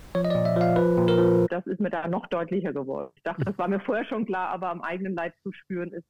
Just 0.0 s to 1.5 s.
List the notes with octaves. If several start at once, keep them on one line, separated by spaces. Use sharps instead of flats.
F3 C#5
D#5
D5
A#2
E5
F3 F5
F3 B4
A#2
A#4
F3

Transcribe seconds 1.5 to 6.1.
Das ist mir da noch deutlicher geworden. Ich dachte, das war mir vorher schon klar, aber am eigenen Leid zu spüren, ist